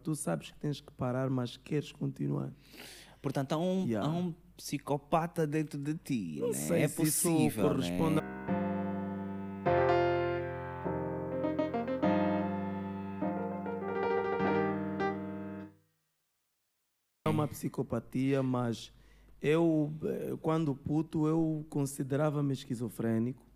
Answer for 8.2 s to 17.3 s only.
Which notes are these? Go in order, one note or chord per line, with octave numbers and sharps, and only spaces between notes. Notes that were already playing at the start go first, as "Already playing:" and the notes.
Already playing: C2 C3 D#3
G2 F3
F2 C3 F3 F4
G4
F4
F2 C3 D#3
C4
D#4
D#4
A#3
C4
G2 F3 D#4
G2 F3 D#4
A#4
C5
A#4
G4
A#4
G4
A#4
G4
A#4
G4
A#4
G2 G4
D#3 A#4
G4
G4